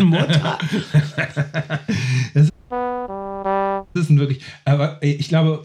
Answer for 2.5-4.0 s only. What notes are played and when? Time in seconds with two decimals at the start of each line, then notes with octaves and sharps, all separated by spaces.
2.72 B3
3.08 G3
3.45 G3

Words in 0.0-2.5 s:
Mutter. Das